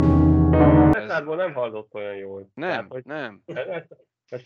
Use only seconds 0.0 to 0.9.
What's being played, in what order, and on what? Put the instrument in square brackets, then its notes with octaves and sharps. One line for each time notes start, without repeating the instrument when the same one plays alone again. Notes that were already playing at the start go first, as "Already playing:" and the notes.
Already playing: [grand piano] E2 C3 D#3 [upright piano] C#4
[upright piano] D#4
D3 D4